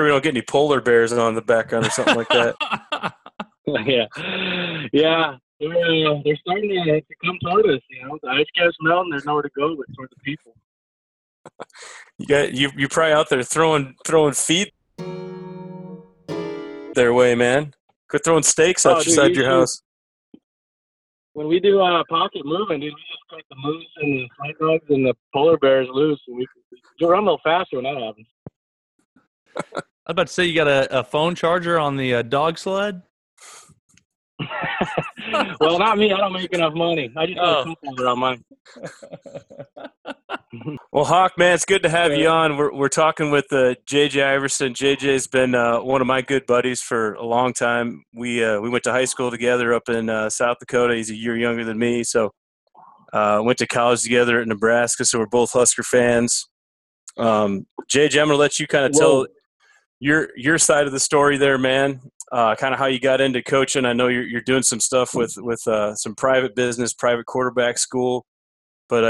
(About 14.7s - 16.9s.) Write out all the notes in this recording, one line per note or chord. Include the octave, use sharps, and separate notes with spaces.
E3 F#3 A#4
D4 E4 F4 G#4 A#4 D5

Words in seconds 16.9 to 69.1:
their way, man. Quit throwing steaks oh, outside your house. When we do uh, pocket moving, dude, we just put the moose and the dogs and the polar bears loose, and we, we run a little faster when that happens. I was about to say you got a, a phone charger on the uh, dog sled. well, not me. I don't make enough money. I just oh. have on mine. well, Hawk, man, it's good to have yeah. you on. We're we're talking with uh, JJ Iverson. JJ's been uh, one of my good buddies for a long time. We uh, we went to high school together up in uh, South Dakota. He's a year younger than me, so uh, went to college together at Nebraska. So we're both Husker fans. Um, JJ, I'm gonna let you kind of tell your your side of the story there, man. Uh, kind of how you got into coaching. I know you're you're doing some stuff with with uh, some private business, private quarterback school, but uh,